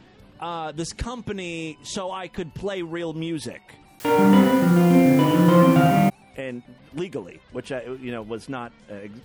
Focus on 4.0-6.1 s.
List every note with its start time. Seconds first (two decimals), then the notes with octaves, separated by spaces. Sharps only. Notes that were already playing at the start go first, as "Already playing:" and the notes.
4.05 D4 A#4
4.18 G3
4.33 C4 B4
4.47 C4
4.62 F3
4.76 F4
4.90 C4
5.05 D3
5.19 D#4 B4
5.33 F3
5.48 E3 C5
5.62 C4
5.76 D#3 F5
5.90 G3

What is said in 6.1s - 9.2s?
and legally, which I, you know was not uh,